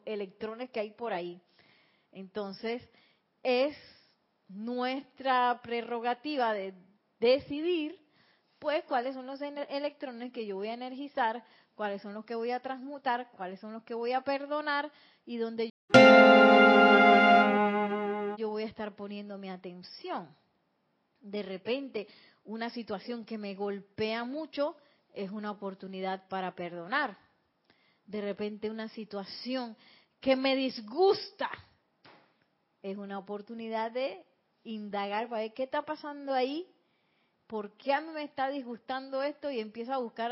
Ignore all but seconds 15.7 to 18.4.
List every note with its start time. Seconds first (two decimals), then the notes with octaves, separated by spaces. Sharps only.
15.94 G#3 A3 C4 G#4 F5